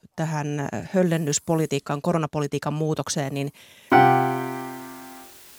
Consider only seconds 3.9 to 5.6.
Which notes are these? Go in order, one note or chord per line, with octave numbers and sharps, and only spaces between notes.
C3 F4 G4 F#5 G5